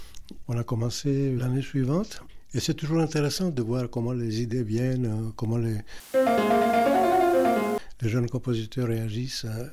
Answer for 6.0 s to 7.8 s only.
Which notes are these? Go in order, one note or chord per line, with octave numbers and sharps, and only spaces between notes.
C4
A#3
G#3
A#3
A#3
A#3
C#4
F#4
F4
F#4
F4
C4
A#3
G#3